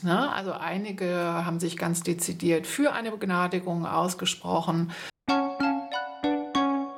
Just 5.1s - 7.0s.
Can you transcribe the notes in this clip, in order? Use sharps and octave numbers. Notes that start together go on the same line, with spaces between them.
C#4 C#5 F#5 A5 C#6 F6
C#4 F5 A5 F6
D5 F#5 B5 F#6
D4 B4 D5 F#5
C#4 C#5 F#5 C#6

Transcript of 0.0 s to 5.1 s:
Ne? Also einige haben sich ganz dezidiert für eine Begnadigung ausgesprochen,